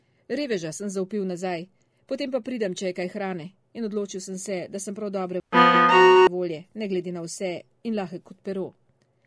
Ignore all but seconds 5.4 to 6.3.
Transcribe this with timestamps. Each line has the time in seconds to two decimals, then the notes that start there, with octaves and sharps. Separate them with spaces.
5.53 F3 B3
5.89 F#4 A#5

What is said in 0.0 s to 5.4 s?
Reveža sem zaupil nazaj, potem pa pridem, če je kaj hrane, in odločil sem se, da sem prav dobre